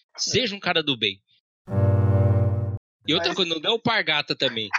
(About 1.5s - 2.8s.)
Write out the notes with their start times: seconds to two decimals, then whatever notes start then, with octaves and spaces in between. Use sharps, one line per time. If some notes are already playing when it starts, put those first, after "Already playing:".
1.69 G2 A#2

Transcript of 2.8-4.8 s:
E outra Mas- coisa, não dê alpargata também.